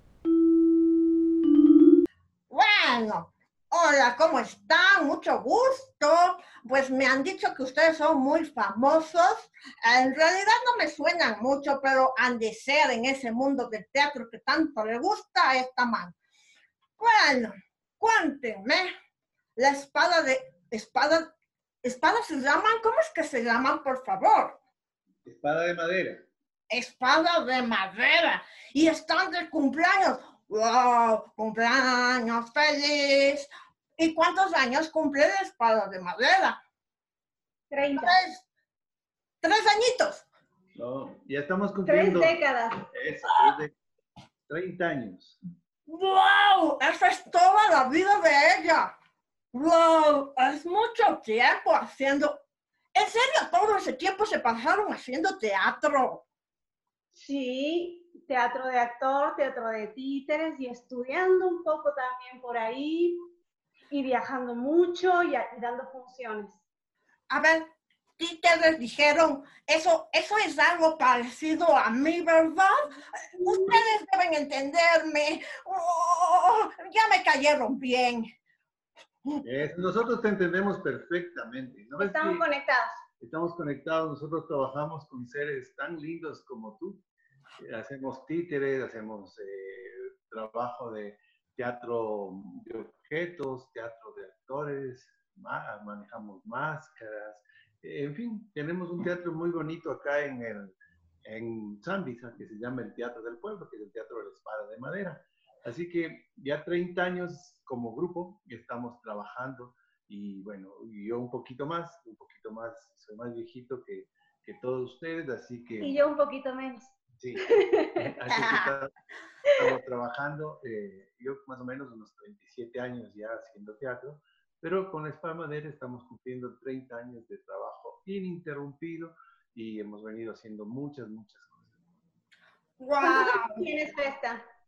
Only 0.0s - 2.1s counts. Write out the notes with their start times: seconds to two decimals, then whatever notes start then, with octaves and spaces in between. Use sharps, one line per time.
0.25 E4
1.44 D4
1.55 D#4
1.66 E4
1.80 F4